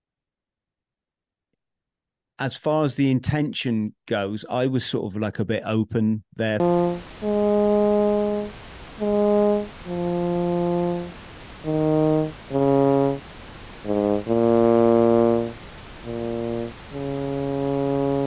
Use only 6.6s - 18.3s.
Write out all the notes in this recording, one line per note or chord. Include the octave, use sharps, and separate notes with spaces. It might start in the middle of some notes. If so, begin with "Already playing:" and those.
Already playing: F3
G#3
G#3
F3
D#3
C#3
G#2
A#2
A#2
C#3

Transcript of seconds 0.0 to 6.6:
as far as the intention goes, I was sort of like a bit open there.